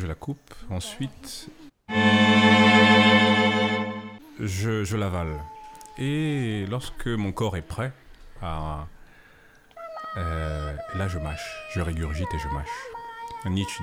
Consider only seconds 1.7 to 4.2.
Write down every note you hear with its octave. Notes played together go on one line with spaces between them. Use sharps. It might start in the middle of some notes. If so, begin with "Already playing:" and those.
G#2 A3 A4 C5 F#5 A6